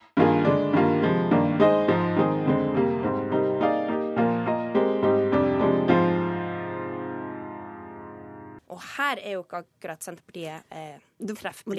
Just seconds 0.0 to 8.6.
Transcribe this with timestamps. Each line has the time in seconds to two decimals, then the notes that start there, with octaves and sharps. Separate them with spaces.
0.17 G2 D#3 A#3 F4 G#4
0.45 D3 G#3 D4
0.73 G2 D#3 G3 A#3 F4
1.02 C3 F3 G#3
1.31 G2 D#3 A#3 D4
1.60 G#3 D#4 G#4 C5 D#5
1.88 G#2 F3 G#3 D#4
2.17 D#3 G#3 C4 D#4 G#4
2.46 F2 D3 G#3 C4
2.74 F2 C3 G3 A#3
3.03 G#2 G3 C4
3.31 C3 G3 C4 D#4 A#4
3.60 A#3 D#4 G#4 D5 F5
3.88 A#3 D#4 G4
4.16 A#2 F3 A#3 F4
4.46 A#3 F4 A#4 D#5
4.75 G#3 C4 G4 A#4
5.02 G#2 G3 C4 D#4 G4
5.32 F2 C3 G3 D4 G4
5.59 C3 F3 G#3 D4
5.88 G#2 F3 C4 F4 C5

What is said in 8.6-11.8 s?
Og her er jo ikke akkurat Senterpartiet eh, treffblink.